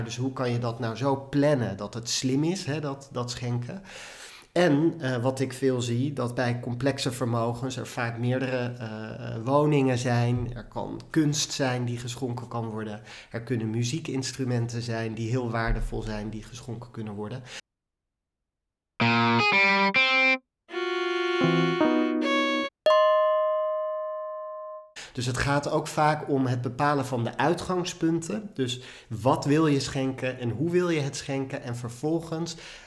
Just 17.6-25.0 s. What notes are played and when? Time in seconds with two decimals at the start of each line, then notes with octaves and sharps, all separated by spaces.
19.01 A#2
19.40 G#4
19.53 G3
19.96 C4
20.70 F4 F#4
21.41 E3 C4
21.81 B3 D#4
22.22 C#5
22.86 D#5 C6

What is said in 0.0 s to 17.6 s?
Dus hoe kan je dat nou zo plannen dat het slim is, hè, dat, dat schenken? En uh, wat ik veel zie, dat bij complexe vermogens er vaak meerdere uh, woningen zijn. Er kan kunst zijn die geschonken kan worden. Er kunnen muziekinstrumenten zijn die heel waardevol zijn, die geschonken kunnen worden.